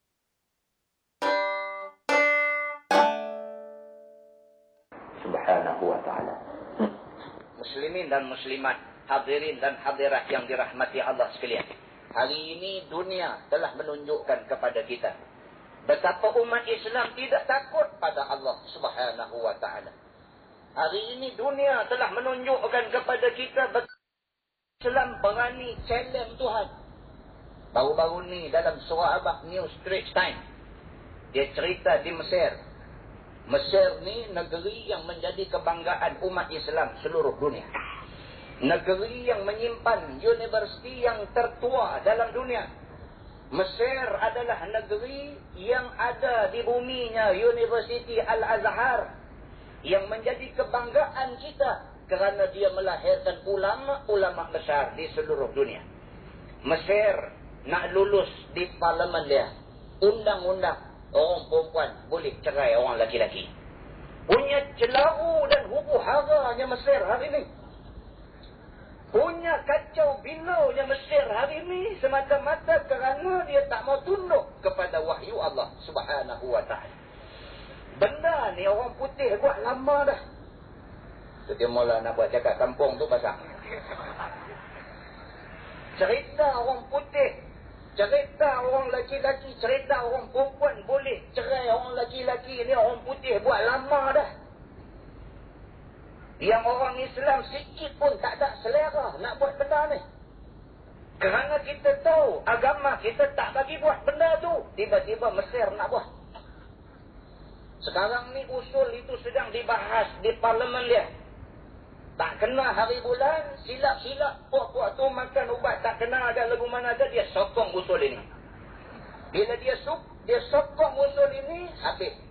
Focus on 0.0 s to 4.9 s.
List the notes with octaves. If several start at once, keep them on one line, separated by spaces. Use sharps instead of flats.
G3 D4
D4
A3 D4 D5 F#5 G#5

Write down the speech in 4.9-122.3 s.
subhanahu wa ta'ala. Muslimin dan muslimat hadirin dan hadirat yang dirahmati Allah sekalian hari ini dunia telah menunjukkan kepada kita betapa umat Islam tidak takut pada Allah subhanahu wa ta'ala hari ini dunia telah menunjukkan kepada kita Islam berani challenge Tuhan baru-baru ni dalam surah Abah New Straits Times dia cerita di Mesir. Mesir ni negeri yang menjadi kebanggaan umat Islam seluruh dunia. Negeri yang menyimpan universiti yang tertua dalam dunia. Mesir adalah negeri yang ada di buminya Universiti Al-Azhar. Yang menjadi kebanggaan kita kerana dia melahirkan ulama-ulama besar di seluruh dunia. Mesir nak lulus di parlimen dia. Undang-undang orang perempuan boleh cerai orang laki-laki. Punya celaru dan hubu haranya Mesir hari ini. Punya kacau bilaunya Mesir hari ini semata-mata kerana dia tak mau tunduk kepada wahyu Allah subhanahu wa ta'ala. Benda ni orang putih buat lama dah. So, dia mula nak buat cakap kampung tu pasang. Cerita orang putih cerita orang laki-laki, cerita orang perempuan boleh cerai orang laki-laki ni orang putih buat lama dah. Yang orang Islam sikit pun tak ada selera nak buat benda ni. Kerana kita tahu agama kita tak bagi buat benda tu. Tiba-tiba Mesir nak buat. Sekarang ni usul itu sedang dibahas di parlimen dia. Tak kena hari bulan, silap-silap puak-puak tu makan ubat. Tak kena ada lagu mana ada, dia sokong usul ini. Bila dia dia sokong usul ini, habis.